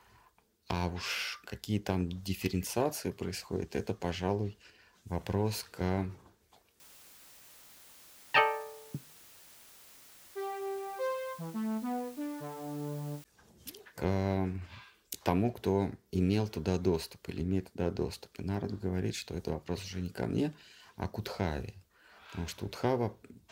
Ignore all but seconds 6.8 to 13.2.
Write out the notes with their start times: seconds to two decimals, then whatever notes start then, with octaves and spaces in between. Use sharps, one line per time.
8.34 A4 D5 D#5 G5 A5 A#5
10.35 G4
10.98 C5
11.38 E3
11.54 A3
11.82 B3
12.17 D4
12.40 D3